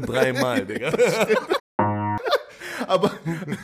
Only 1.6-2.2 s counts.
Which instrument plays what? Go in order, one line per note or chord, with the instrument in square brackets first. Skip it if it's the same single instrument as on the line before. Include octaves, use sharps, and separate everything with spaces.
[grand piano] G#2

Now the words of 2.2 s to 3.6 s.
Aber